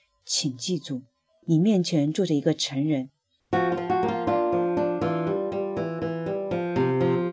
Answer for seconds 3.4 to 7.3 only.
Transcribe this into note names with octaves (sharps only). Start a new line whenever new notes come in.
F3 F#4
F4
F3
F#4
A#3
F4
D4 F4
F3
D4
E3 F4
G3
G3
E3
E3
G3
F3
C3
F3